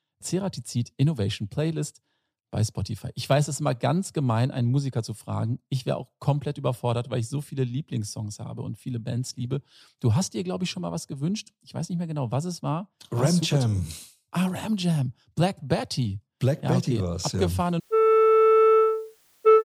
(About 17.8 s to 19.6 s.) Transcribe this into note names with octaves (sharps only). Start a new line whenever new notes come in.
A4
A4